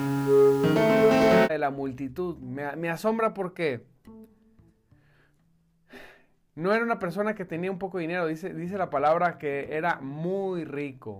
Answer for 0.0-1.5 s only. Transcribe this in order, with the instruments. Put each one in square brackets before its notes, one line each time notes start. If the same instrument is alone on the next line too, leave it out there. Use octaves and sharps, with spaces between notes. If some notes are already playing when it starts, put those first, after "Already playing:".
Already playing: [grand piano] C#3
[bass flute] G#4
[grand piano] D#3
A3
C4
[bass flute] A4
[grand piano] C4
[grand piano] A3 [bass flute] A4
[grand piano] F#3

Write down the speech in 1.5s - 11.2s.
de la multitud. Me, me asombra porque no era una persona que tenía un poco de dinero, dice, dice la palabra que era muy rico,